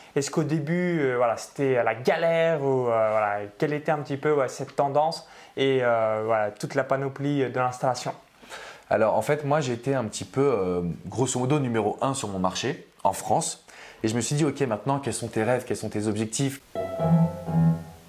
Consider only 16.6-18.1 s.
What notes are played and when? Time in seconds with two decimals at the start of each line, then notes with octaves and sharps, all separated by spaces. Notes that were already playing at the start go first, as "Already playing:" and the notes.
16.75 E5
16.98 F2 E3 E5
17.46 E2 E3